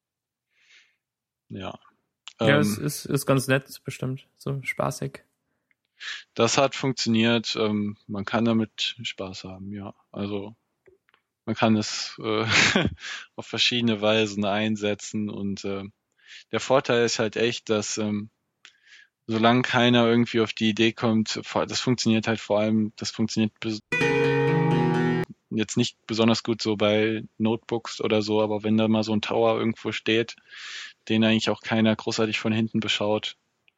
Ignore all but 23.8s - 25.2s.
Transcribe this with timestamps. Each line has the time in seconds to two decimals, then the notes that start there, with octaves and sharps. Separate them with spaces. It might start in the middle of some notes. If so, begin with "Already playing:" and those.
23.92 B4
24.01 C#3 A#4
24.24 C#3
24.47 E3
24.71 B2
24.94 B2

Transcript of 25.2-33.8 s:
jetzt nicht besonders gut so bei Notebooks oder so, aber wenn da mal so ein Tower irgendwo steht, den eigentlich auch keiner großartig von hinten beschaut,